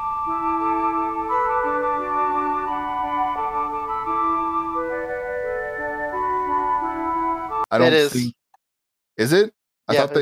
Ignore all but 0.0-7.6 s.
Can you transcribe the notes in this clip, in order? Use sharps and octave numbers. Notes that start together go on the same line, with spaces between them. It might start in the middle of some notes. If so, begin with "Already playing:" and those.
Already playing: A5 D6
E4
A4
A4
B4 B5 E6
A5 D6
D4 A5 D6
A5 D6
F#4
D4
D4 F#5 B5
D4
A4 A5 D6
A5 D6
A4 A5 D6
B5 E6
E4 A5 D6
E4
B4
D5 F#5
B4 D5 F#5
D5 F#5
A4
D4
F#4 F#5 B5
D4
E4 F#5 B5
E4
A4 A5 D6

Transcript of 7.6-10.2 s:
I don't. It is. Think, is it? I yeah, thought they.